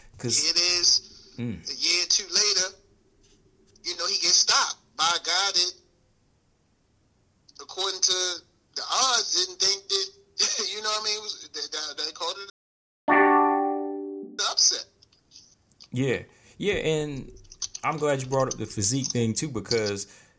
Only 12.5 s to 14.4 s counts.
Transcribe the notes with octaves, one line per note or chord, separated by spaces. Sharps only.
D4 F#4 G4